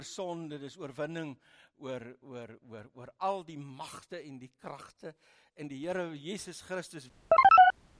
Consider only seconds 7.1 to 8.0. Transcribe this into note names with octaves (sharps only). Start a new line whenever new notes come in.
E5
C6
G5
E6
F#5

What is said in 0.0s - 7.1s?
sonde, dis oorwinning oor oor oor oor al die magte en die kragte en die Here Jesus Christus